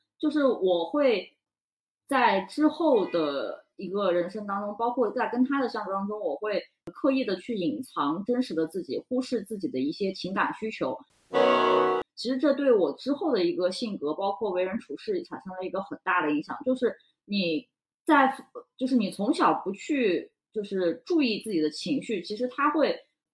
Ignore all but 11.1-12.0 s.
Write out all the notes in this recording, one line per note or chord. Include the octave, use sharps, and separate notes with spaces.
F#2 D#3 F#3 B3 C#4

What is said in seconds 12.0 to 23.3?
其实这对我之后的一个性格，包括为人处事，产生了一个很大的影响。就是你在，就是你从小不去，就是注意自己的情绪，其实他会。